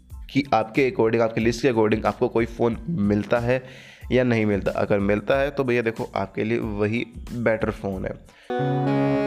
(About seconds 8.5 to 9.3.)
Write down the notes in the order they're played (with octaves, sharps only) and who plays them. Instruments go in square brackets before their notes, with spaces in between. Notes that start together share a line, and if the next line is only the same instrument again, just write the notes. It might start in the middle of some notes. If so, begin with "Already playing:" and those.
Already playing: [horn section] B3 [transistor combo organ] F#4
[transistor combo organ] C#3
[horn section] G#3 [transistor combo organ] C#4